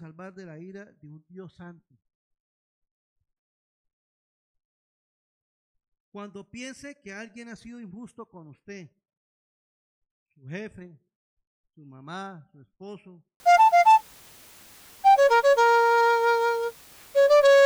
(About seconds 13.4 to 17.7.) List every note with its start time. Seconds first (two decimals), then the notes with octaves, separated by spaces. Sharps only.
13.46 F5
13.58 A5
13.72 F5
13.85 A5
15.04 G5
15.17 C#5
15.30 A#4
15.43 C#5
15.56 A#4
17.15 C#5
17.29 D5
17.42 C#5